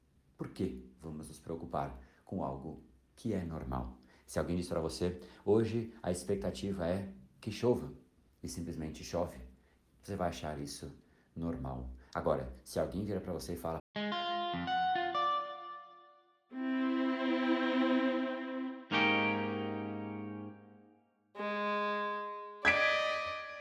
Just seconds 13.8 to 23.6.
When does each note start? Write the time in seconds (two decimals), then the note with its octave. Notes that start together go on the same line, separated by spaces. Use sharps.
13.96 G#3
14.12 F4
14.54 F2
14.67 F#5
14.95 F4
15.15 D5
16.54 C4 E4
18.91 G#2 A#3 C#4 D#4 G4 G5
21.37 G#3
22.65 D5 D#5 G#6 B6 D7